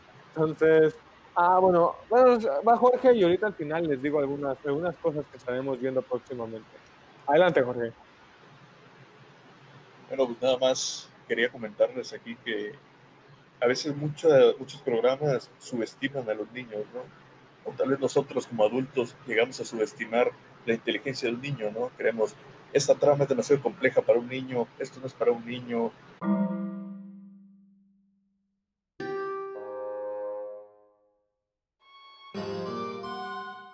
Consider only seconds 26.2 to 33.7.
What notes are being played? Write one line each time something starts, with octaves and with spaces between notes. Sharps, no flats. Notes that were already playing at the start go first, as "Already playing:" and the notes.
F3 G3 G#3 E4
G4
G#2
C#6
G#2 F3 G3 G#3
A#2 D6
F#5 C6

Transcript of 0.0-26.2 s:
Entonces, ah, bueno, va Jorge y ahorita al final les digo algunas, algunas cosas que estaremos viendo próximamente. Adelante, Jorge. Bueno, pues nada más quería comentarles aquí que a veces muchos programas subestiman a los niños, ¿no? O tal vez nosotros como adultos llegamos a subestimar la inteligencia del niño, ¿no? Creemos, esta trama es demasiado compleja para un niño, esto no es para un niño.